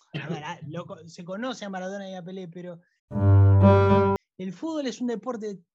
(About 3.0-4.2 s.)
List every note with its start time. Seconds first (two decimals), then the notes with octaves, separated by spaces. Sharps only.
3.13 G2
3.62 G3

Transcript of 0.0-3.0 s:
A ver, a- lo co- se conoce a Maradona y a Pelé, pero